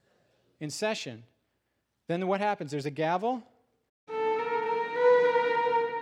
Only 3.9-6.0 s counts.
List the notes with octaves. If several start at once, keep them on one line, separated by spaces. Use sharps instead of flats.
A4
A#4
A#4
B4
A#4